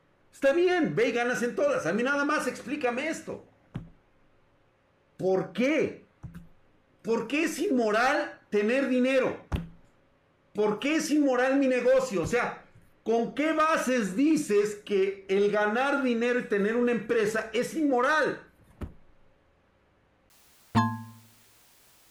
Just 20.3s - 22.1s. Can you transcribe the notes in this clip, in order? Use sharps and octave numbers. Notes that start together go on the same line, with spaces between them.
A2 A3 A#3 A5 C6 G#6